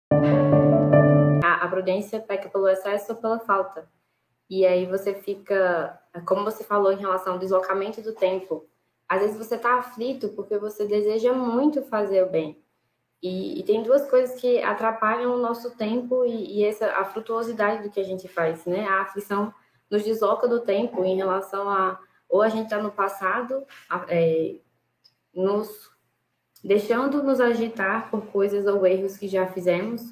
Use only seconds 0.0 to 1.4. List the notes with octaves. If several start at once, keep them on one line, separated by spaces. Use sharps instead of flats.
D3 D5
C#5
D3 D5
E5
D3 D5